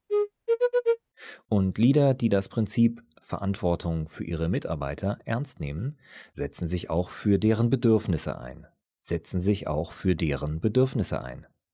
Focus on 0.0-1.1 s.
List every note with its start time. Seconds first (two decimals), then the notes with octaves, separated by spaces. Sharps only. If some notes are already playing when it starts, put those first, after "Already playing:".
0.11 G#4
0.48 A#4
0.60 B4
0.73 B4
0.85 A#4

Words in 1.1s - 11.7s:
Und Leader, die das Prinzip Verantwortung für ihre Mitarbeiter ernst nehmen, setzen sich auch für deren Bedürfnisse ein. Setzen sich auch für deren Bedürfnisse ein.